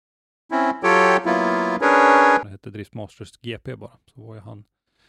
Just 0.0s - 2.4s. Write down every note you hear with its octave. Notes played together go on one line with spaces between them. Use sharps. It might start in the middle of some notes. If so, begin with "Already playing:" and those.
C4 C#4 E4
F#3 F4 G4 A4 C#5 G5
F#3 A#3 B3 E4 F4
C#4 D4 G#4 A#4 B4 C#5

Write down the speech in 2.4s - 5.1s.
det hette Drift Masters GP bara. Så var ju han